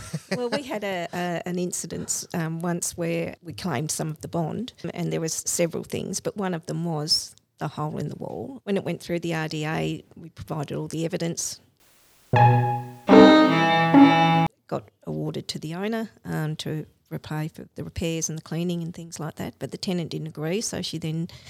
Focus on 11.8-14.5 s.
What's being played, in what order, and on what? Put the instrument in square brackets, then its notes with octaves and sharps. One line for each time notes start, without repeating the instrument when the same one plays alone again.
[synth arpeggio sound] B2 G#5
[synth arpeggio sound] G3 C4 A4 [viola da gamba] D#4
[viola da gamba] E3
[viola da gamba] E3 [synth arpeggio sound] C#4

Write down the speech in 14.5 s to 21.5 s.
got awarded to the owner um, to repay for the repairs and the cleaning and things like that. But the tenant didn't agree, so she then